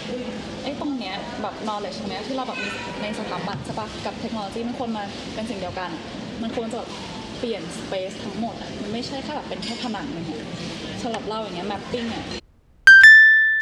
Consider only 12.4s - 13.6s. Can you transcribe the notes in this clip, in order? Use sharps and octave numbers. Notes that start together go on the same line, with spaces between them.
G6
A6